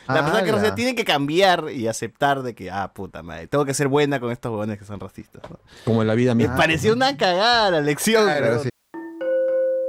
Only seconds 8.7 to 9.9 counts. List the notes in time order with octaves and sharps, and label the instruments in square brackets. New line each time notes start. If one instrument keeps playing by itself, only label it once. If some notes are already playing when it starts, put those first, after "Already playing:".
[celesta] E4
C5
C5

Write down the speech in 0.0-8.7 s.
la persona que es raciada tiene que cambiar y aceptar de que, ah, puta madre, tengo que ser buena con estos huevones que son racistas. ¿no? Como en la vida Me misma. pareció una cagada la lección, Claro, weón, sí.